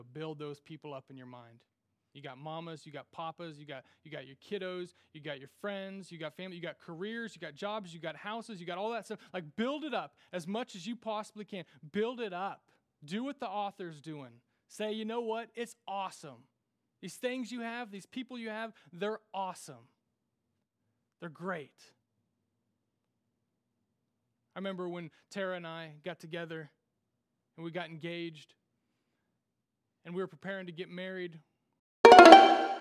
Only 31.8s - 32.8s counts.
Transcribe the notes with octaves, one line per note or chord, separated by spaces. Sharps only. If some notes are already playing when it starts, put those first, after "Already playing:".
A#4
F#5
F4
E4
G5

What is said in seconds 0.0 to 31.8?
to build those people up in your mind. You got mamas, you got papas, you got you got your kiddos, you got your friends, you got family, you got careers, you got jobs, you got houses, you got all that stuff. Like build it up as much as you possibly can. Build it up. Do what the author's doing. Say, you know what? It's awesome. These things you have, these people you have, they're awesome. They're great. I remember when Tara and I got together and we got engaged and we were preparing to get married